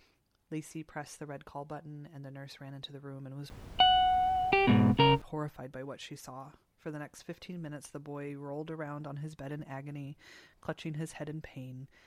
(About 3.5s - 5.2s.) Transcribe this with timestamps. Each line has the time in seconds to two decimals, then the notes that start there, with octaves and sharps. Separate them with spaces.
3.80 F#5
4.53 G4
4.67 G#2 B2
4.99 C#3 A#4